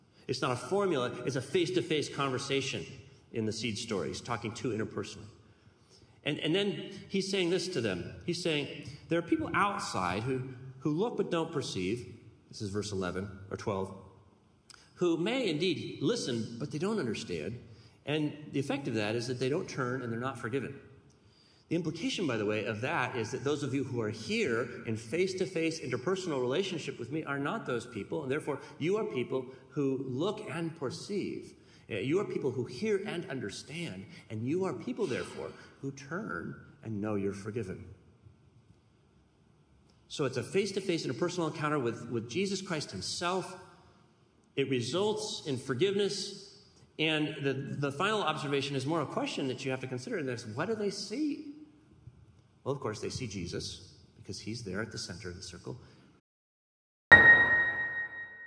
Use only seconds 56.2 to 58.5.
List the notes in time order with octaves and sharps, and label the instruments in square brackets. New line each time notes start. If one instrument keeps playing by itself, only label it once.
[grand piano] A#6